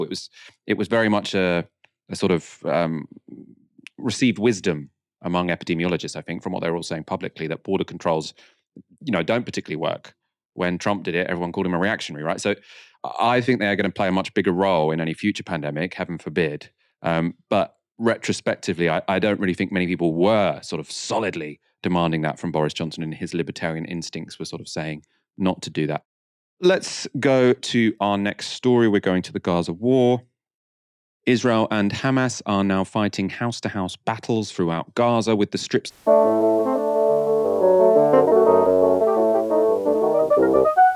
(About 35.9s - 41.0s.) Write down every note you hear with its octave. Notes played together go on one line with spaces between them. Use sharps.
A3 D4
A2
A3
A3
C4
A3 D4
A3
D3
A3
G2
F#3
A3
D3
F#2 C4
D#4
A3
F#4
F#2 D#4
F#2
A3
A3
G4
A2 F#4
A2 G4
A3 D#4
G2
A3 D4
D#4
D#3 F#4
D5
C2 D#5
D5
C2
A#4
C2 D5
D#5
F#5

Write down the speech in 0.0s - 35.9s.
It was it was very much a, a sort of um, received wisdom among epidemiologists. I think from what they're all saying publicly that border controls, you know, don't particularly work. When Trump did it, everyone called him a reactionary, right? So I think they are going to play a much bigger role in any future pandemic, heaven forbid. Um, but retrospectively, I, I, don't really think many people were sort of solidly demanding that from Boris Johnson, and his libertarian instincts were sort of saying not to do that. Let's go to our next story. We're going to the Gaza war. Israel and Hamas are now fighting house to house battles throughout Gaza, with the Strip's